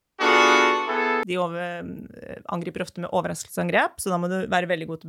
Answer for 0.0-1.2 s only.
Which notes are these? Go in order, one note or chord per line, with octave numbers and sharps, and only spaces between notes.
B3 D4 F4 F#4 G#4 A4
B3 E4 G#4 A4